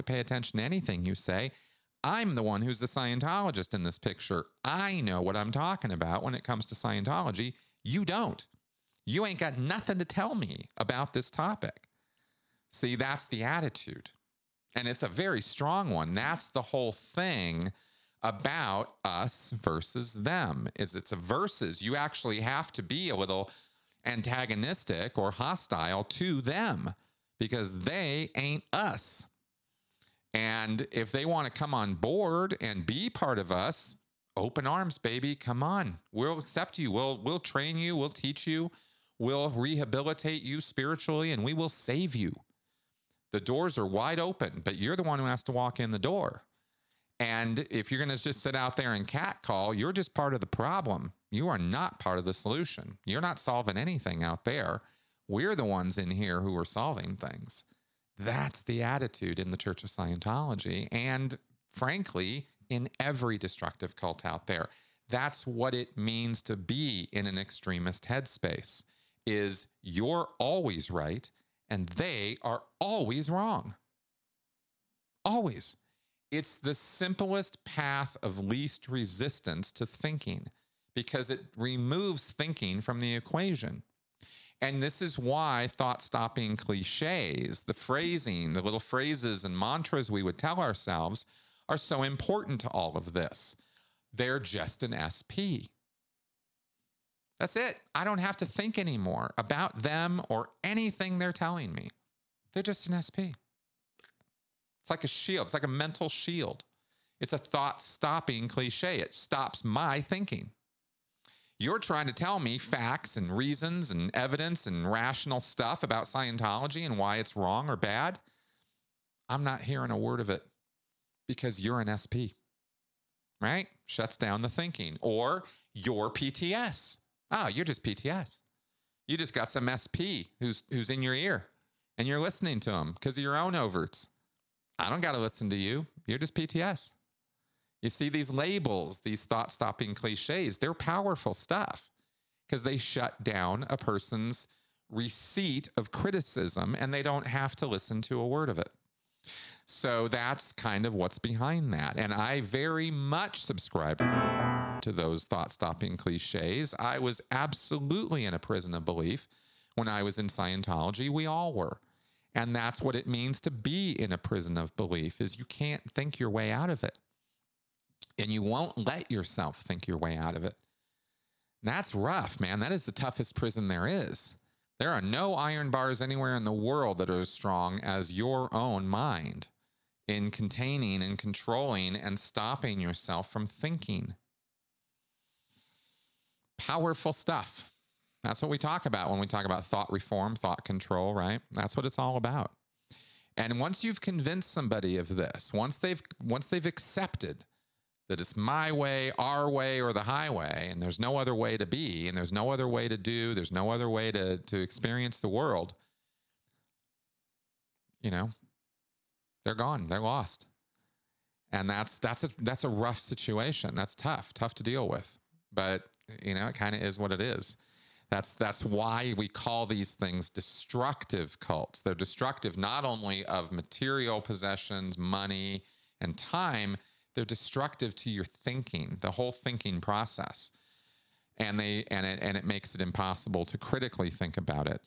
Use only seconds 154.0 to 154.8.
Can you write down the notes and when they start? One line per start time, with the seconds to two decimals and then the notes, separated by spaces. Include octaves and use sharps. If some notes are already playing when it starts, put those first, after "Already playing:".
Already playing: B2 C4 E4
154.13 A3 C4
154.39 B2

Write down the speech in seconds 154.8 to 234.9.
to those thought stopping cliches. I was absolutely in a prison of belief when I was in Scientology. We all were. And that's what it means to be in a prison of belief is you can't think your way out of it. And you won't let yourself think your way out of it. That's rough, man. That is the toughest prison there is. There are no iron bars anywhere in the world that are as strong as your own mind in containing and controlling and stopping yourself from thinking. Powerful stuff. That's what we talk about when we talk about thought reform, thought control, right? That's what it's all about. And once you've convinced somebody of this, once they've once they've accepted that it's my way, our way, or the highway, and there's no other way to be, and there's no other way to do, there's no other way to to experience the world, you know, they're gone. They're lost. And that's that's a that's a rough situation. That's tough, tough to deal with. But you know, it kind of is what it is. That's that's why we call these things destructive cults. They're destructive not only of material possessions, money, and time, they're destructive to your thinking, the whole thinking process. And they and it and it makes it impossible to critically think about it.